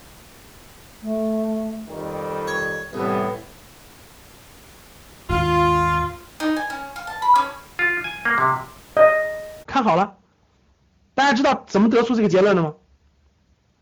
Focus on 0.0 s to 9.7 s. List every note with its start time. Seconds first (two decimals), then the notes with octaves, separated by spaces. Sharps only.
1.02 A3
1.88 F2 D#3 G3
2.47 C#5
2.93 C2 A2 E3 B3
5.29 D#2 G#2 D4 F4
6.40 D#4
6.56 G#5
6.70 C#4
6.96 F5
7.07 A5
7.22 B5
7.36 C#4
7.79 F4
8.04 G#5
8.25 A#3
8.38 C3
8.97 D#5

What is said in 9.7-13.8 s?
看好了，大家知道怎么得出这个结论的吗？